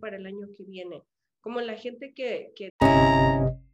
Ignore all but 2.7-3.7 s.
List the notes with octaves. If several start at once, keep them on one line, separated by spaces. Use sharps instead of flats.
G1 C3 C#4 E4 D#5 A#5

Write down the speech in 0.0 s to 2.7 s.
para el año que viene? Como la gente que, que